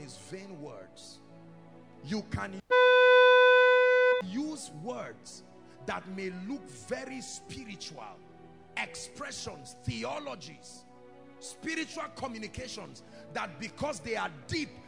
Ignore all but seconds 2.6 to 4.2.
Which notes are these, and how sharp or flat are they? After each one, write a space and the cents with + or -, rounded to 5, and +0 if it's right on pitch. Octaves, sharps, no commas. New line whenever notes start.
B4 +25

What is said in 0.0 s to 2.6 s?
is vain words. You can